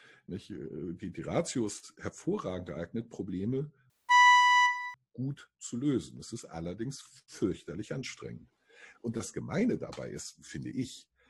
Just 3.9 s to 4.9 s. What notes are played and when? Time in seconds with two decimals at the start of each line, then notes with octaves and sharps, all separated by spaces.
4.10 B5